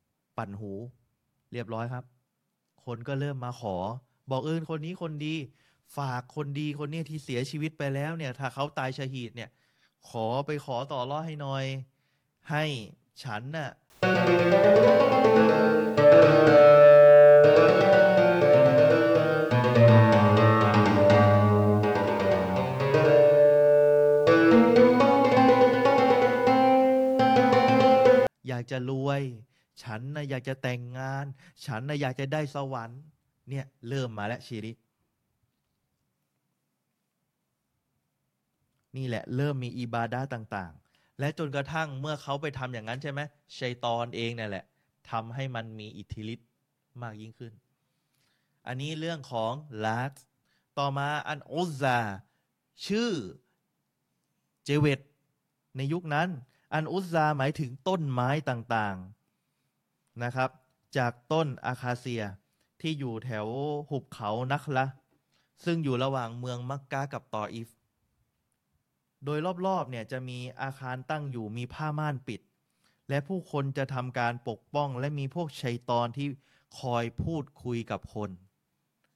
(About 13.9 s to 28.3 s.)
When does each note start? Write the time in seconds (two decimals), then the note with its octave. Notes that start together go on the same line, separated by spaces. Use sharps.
14.03 F#3
14.15 F3
14.27 F3
14.39 F3
14.52 G3
14.64 G#3
14.76 A3
14.83 B3
14.88 C4
15.00 C#4
15.12 C4
15.24 A3
15.36 E3
15.49 D#3
15.97 D3
16.12 E3
16.22 D#3
16.47 D3
17.44 D#3
17.56 E3
17.68 F#3
17.81 G3
17.93 F#3
18.17 F3
18.41 D3
18.53 C3
18.66 D3
18.78 D#3
18.90 E3
19.15 D#3
19.51 B2
19.64 B2
19.75 A#2
19.88 A2
20.12 G#2
20.37 A2
20.61 G#2
20.74 G#2
20.86 G2
21.10 G#2
21.83 G#2
21.95 G2
22.07 F#2
22.20 G2
22.32 F#2
22.56 C3
22.80 C#3
22.94 D#3
23.05 D3
24.27 E3
24.51 A#3
24.76 B3
25.00 C#4
25.25 C4
25.31 B3
25.37 C4
25.48 B3
25.61 B3
25.73 B3
25.85 C#4
25.98 C4
26.10 B3
26.22 B3
26.47 C4
27.19 C4
27.36 B3
27.53 C4
27.68 C4
27.80 C4
28.05 B3